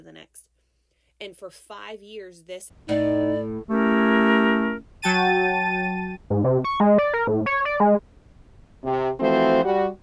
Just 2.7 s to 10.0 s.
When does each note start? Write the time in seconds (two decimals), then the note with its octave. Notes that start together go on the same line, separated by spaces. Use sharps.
2.89 A2 D#4 D5
3.69 A3 C#4 E4 G4 A#4
5.02 F#3 F#4 G5 A5 A6 D#7
6.30 G#2
6.44 C3
6.64 C#6
6.80 G#3
6.98 D5
7.14 A#4
7.27 A2
7.46 C#5
7.65 D5
7.80 G#3
8.84 C3
9.20 E3 F3 A3 C4 F#4 C5
9.64 G3 F#4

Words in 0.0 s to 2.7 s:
the next. And for five years, this